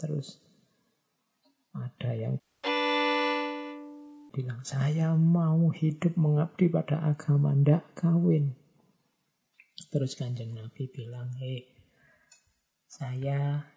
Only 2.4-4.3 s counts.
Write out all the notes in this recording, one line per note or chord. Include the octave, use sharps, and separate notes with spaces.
D4 B4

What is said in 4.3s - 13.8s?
bilang saya mau hidup mengabdi pada agama ndak kawin. Terus kanjeng Nabi bilang hei saya